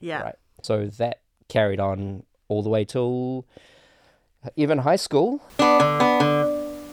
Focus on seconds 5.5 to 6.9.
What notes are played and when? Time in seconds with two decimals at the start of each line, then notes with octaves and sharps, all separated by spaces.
5.59 B3 D4
5.80 D3
6.00 B3 D4
6.20 D3